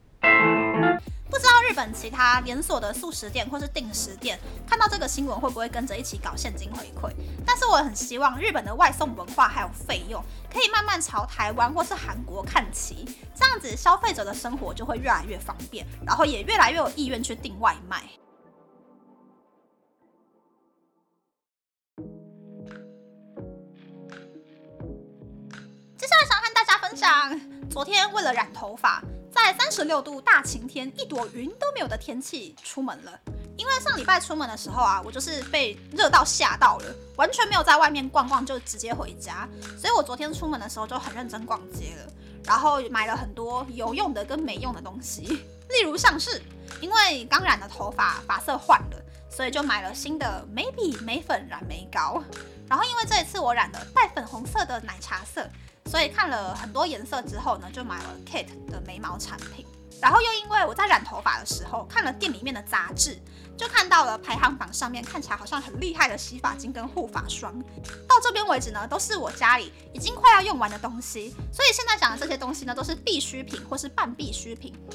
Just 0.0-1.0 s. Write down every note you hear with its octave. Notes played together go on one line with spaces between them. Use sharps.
A2 C5 E5
E3 A3
A2
E3 A3
F4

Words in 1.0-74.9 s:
不知道日本其他连锁的素食店或是定时店看到这个新闻会不会跟着一起搞现金回馈？但是我很希望日本的外送文化还有费用可以慢慢朝台湾或是韩国看齐，这样子消费者的生活就会越来越方便，然后也越来越有意愿去订外卖。接下来想和大家分享，昨天为了染头发。在三十六度大晴天、一朵云都没有的天气出门了，因为上礼拜出门的时候啊，我就是被热到吓到了，完全没有在外面逛逛就直接回家，所以我昨天出门的时候就很认真逛街了，然后买了很多有用的跟没用的东西，例如像是因为刚染的头发发色换了，所以就买了新的眉笔、眉粉、染眉膏。然后因为这一次我染了带粉红色的奶茶色，所以看了很多颜色之后呢，就买了 Kate 的眉毛产品。然后又因为我在染头发的时候看了店里面的杂志，就看到了排行榜上面看起来好像很厉害的洗发精跟护发霜。到这边为止呢，都是我家里已经快要用完的东西，所以现在讲的这些东西呢，都是必需品或是半必需品，